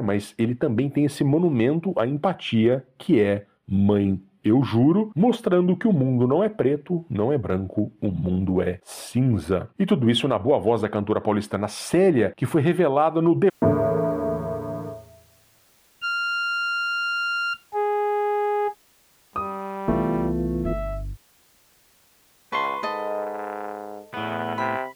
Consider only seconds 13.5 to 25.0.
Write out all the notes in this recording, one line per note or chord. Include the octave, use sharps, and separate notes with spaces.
E2 A2 D3 A#3
F6
G#4
G3 D#6
C2 E3 A3 B3 F4
G1 E5
C#2 B4 A5 C6 C#6
G#2 A4 D#5
E2 A2 B3
C3 B5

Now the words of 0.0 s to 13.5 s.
mas ele também tem esse monumento à empatia que é Mãe eu juro, mostrando que o mundo não é preto, não é branco, o mundo é cinza. E tudo isso na boa voz da cantora paulistana Célia, que foi revelada no The